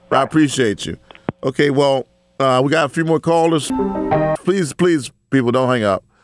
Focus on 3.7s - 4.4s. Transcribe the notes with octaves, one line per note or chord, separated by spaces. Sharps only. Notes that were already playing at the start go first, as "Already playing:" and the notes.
Already playing: C4 A5
G3
D#4
D#3 D#5 G5